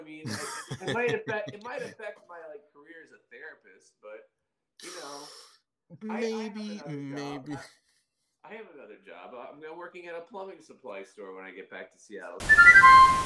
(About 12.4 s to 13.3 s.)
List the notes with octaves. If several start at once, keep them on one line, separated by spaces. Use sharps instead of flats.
A6
F6
B6
G6
C6